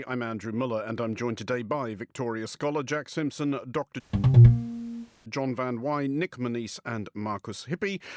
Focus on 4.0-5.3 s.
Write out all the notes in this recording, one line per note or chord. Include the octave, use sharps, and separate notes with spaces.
G2
C3
A#2
A#3